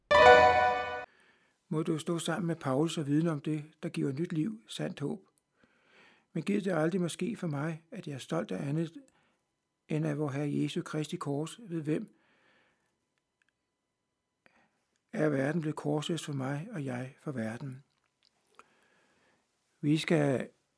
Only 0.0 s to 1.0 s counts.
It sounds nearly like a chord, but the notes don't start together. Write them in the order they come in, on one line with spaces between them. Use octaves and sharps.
D5 B5 D#5 B4 F#5